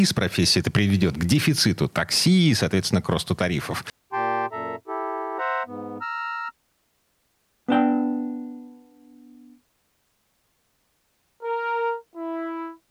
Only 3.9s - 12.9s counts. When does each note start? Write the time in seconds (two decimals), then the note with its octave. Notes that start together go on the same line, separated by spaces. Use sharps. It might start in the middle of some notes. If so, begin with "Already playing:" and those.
4.13 A#2 G4 G5 A5 C6
4.52 F#2 A#2 A4 E5 A#5
4.88 E4 G4 A4
5.38 C5 E5 F#5 A#5
5.67 G#2 B3
6.01 A#5 E6 F6
7.68 B3 D4 G5
11.43 A#4
12.16 E4